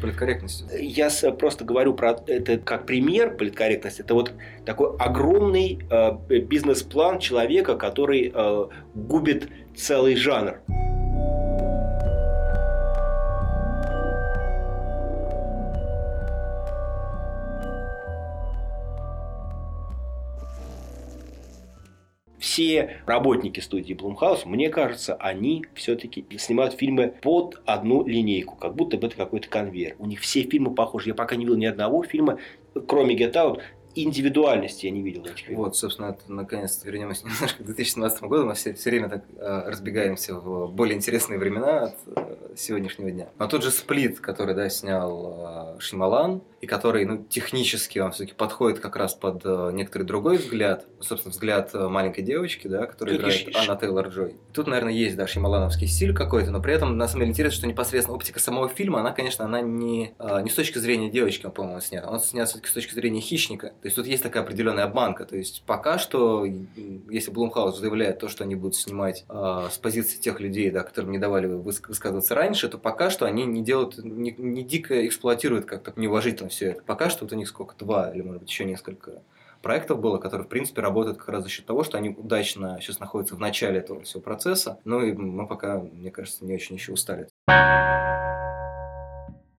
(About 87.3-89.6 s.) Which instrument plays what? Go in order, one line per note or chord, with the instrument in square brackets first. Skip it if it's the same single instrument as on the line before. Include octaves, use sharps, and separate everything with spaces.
[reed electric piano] C#2 C#5 F#5 A#5 G6 G#6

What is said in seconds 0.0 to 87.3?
политкорректностью? Я просто говорю про это как пример политкорректности. Это вот такой огромный э, бизнес-план человека, который э, губит целый жанр. Все работники студии Blumhouse, мне кажется, они все-таки снимают фильмы под одну линейку, как будто бы это какой-то конвейер. У них все фильмы похожи. Я пока не видел ни одного фильма, кроме Get Out, индивидуальности я не видел этих. Вот, собственно, это, наконец-то вернемся немножко к 2017 году. Мы все, все время так э, разбегаемся в более интересные времена от э, сегодняшнего дня. Но тот же «Сплит», который да, снял э, Шималан, и который ну, технически он все-таки подходит как раз под э, некоторый другой взгляд, собственно, взгляд э, маленькой девочки, да, которая Тут играет Анна Тейлор-Джой. Тут, наверное, есть, да, Шималановский стиль какой-то, но при этом, на самом деле, интересно, что непосредственно оптика самого фильма, она, конечно, она не, э, не с точки зрения девочки, по-моему, снята, она снята все-таки с точки зрения хищника. То есть тут есть такая определенная обманка. То есть пока что, если Блумхаус заявляет то, что они будут снимать э, с позиции тех людей, да, которым не давали высказываться раньше, то пока что они не делают, не, не дико эксплуатируют как-то неуважительно все это. Пока что вот у них сколько, два или, может быть, еще несколько проектов было, которые, в принципе, работают как раз за счет того, что они удачно сейчас находятся в начале этого всего процесса. Ну и мы пока, мне кажется, не очень еще устали от